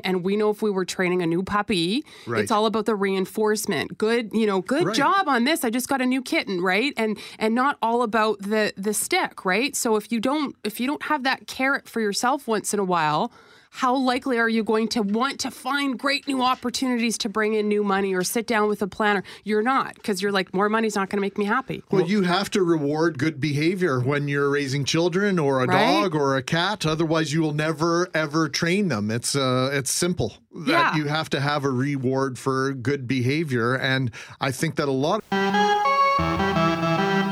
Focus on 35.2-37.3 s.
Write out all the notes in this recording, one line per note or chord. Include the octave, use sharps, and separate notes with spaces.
G3
G#4
C#5
E2
G3
E3
E3
G3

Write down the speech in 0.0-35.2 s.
and we know if we were training a new puppy Right. it's all about the reinforcement. Good you know good Right. job on this. I just got a new kitten right? And and not all about the the stick right? So if you don't if you don't have that carrot for yourself once in a while how likely are you going to want to find great new opportunities to bring in new money or sit down with a planner you're not because you're like more money's not going to make me happy Well, you have to reward good behavior when you're raising children or a Right? dog or a cat. Otherwise, you will never ever train them. It's uh, it's simple that Yeah. you have to have a reward for good behavior, and I think that a lot